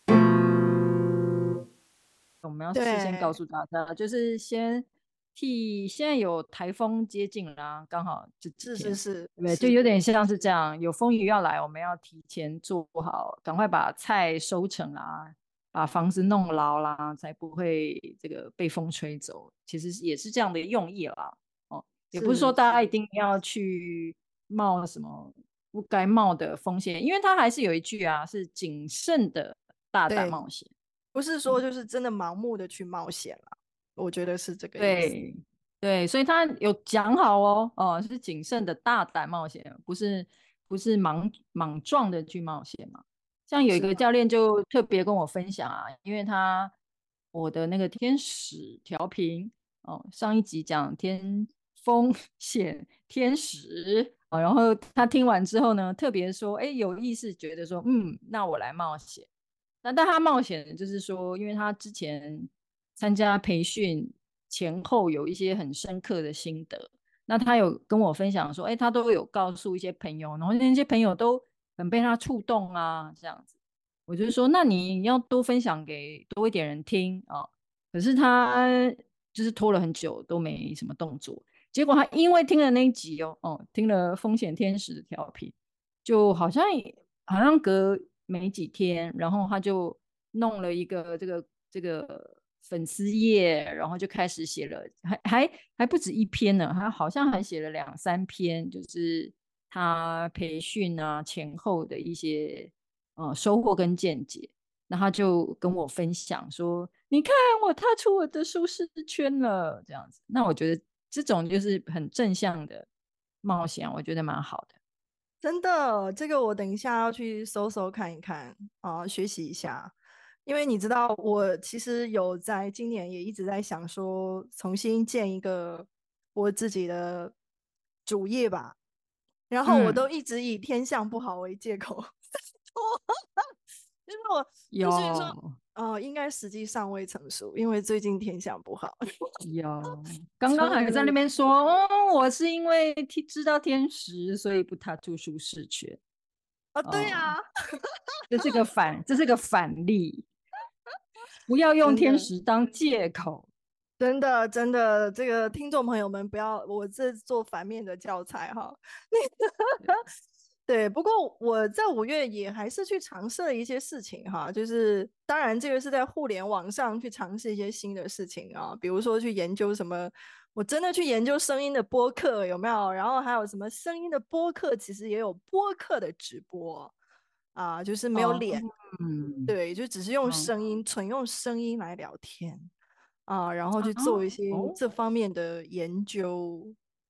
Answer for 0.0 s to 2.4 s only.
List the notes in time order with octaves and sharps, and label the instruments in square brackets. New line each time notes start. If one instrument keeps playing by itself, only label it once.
[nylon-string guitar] B2 F3 A3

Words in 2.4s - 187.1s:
我们要事先告诉大家，就是先。替现在有台风接近啦，刚好就是是是，对，就有点像是这样，有风雨要来，我们要提前做好，赶快把菜收成啦，把房子弄牢啦，才不会这个被风吹走。其实也是这样的用意啦，哦，也不是说大家一定要去冒什么不该冒的风险，因为他还是有一句啊，是谨慎的大胆冒险，不是说就是真的盲目的去冒险了。我觉得是这个意思。对对，所以他有讲好哦，哦，是谨慎的大胆冒险，不是不是莽莽撞的去冒险嘛。像有一个教练就特别跟我分享啊，因为他我的那个天使调频哦，上一集讲天风险天使啊，然后他听完之后呢，特别说，哎，有意识觉得说，嗯，那我来冒险。那但他冒险就是说，因为他之前。参加培训前后有一些很深刻的心得，那他有跟我分享说，哎，他都有告诉一些朋友，然后那些朋友都很被他触动啊，这样子，我就说，那你要多分享给多一点人听啊。可是他就是拖了很久都没什么动作，结果他因为听了那一集哦，哦，听了风险天使的调频，就好像好像隔没几天，然后他就弄了一个这个这个。粉丝页，然后就开始写了，还还还不止一篇呢，他好像还写了两三篇，就是他培训啊前后的一些呃收获跟见解。那他就跟我分享说：“你看，我踏出我的舒适圈了。”这样子，那我觉得这种就是很正向的冒险，我觉得蛮好的。真的，这个我等一下要去搜搜看一看啊，学习一下。因为你知道，我其实有在今年也一直在想说，重新建一个我自己的主业吧。然后我都一直以天象不好为借口，就是我有说，呃，应该时机尚未成熟，因为最近天象不好。有，刚刚还在那边说，哦，我是因为天知道天时，所以不踏出舒适圈。哦，对呀，这是个反，这是个反例。不要用天时当借口，真的真的，这个听众朋友们不要，我这做反面的教材哈。对，不过我在五月也还是去尝试了一些事情哈，就是当然这个是在互联网上去尝试一些新的事情啊，比如说去研究什么，我真的去研究声音的播客有没有，然后还有什么声音的播客，其实也有播客的直播。啊，就是没有脸，哦、嗯，对，就只是用声音，纯、嗯、用声音来聊天啊，然后去做一些这方面的研究，啊、